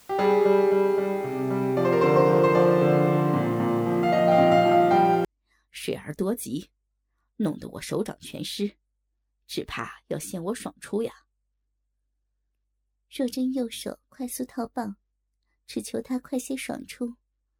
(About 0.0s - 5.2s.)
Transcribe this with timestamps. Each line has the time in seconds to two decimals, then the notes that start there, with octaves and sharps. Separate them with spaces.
0.09 G4
0.19 G3 G#4
0.45 G3
0.72 G3
0.98 G3
1.24 C3
1.50 G3
1.77 F3 D5
1.85 C5
1.93 A#4
2.01 D3 C5
2.16 C5
2.29 F3
2.43 C5
2.55 F3 D5
2.81 D3
3.07 D3
3.34 A#2
3.60 A#2
3.86 F3
4.03 F5
4.12 F3 D#5
4.28 G5
4.32 F5
4.38 A#2
4.52 F5
4.65 F3
4.71 F5
4.91 G3 G5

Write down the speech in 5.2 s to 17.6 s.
水儿多急，弄得我手掌全湿，只怕要陷我爽出呀。”若真右手快速套棒，只求他快些爽出，